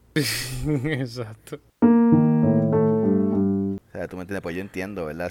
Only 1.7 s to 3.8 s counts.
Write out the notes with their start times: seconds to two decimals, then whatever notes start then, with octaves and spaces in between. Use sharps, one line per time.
1.82 A#3
2.12 D#3
2.42 A2
2.73 A3
3.03 G2
3.33 G2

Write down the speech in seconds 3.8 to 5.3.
O sea, tú me entiendes, pues yo entiendo, ¿verdad?